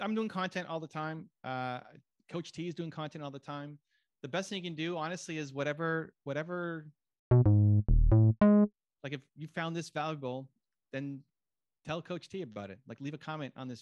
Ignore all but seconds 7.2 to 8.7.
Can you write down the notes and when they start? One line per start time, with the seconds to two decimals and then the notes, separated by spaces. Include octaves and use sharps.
7.31 B2
7.46 G#2
7.89 D#1
8.12 A2
8.41 G#3